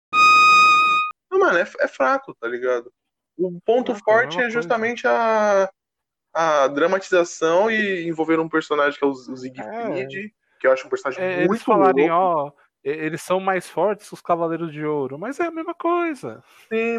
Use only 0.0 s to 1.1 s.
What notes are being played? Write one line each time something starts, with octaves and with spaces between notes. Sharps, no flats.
D#6